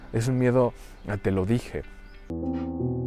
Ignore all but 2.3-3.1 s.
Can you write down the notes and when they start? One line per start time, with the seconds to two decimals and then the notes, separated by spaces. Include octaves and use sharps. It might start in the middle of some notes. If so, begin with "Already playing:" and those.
Already playing: E2
2.42 C4
2.79 B2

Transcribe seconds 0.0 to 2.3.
es un miedo a te lo dije.